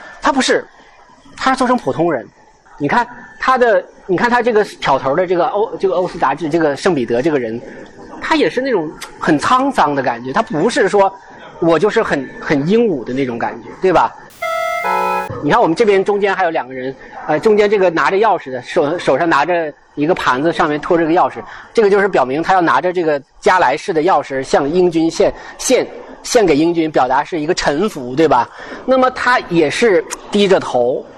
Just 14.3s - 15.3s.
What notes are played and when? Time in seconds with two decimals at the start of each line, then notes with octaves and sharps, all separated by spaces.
14.42 E5 F5
14.84 F#3 A4 B4 G#5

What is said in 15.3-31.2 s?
你看我们这边中间还有两个人，呃，中间这个拿着钥匙的手手上拿着一个盘子，上面托着个钥匙，这个就是表明他要拿着这个加莱市的钥匙向英军献献献给英军，表达是一个臣服，对吧？那么他也是低着头。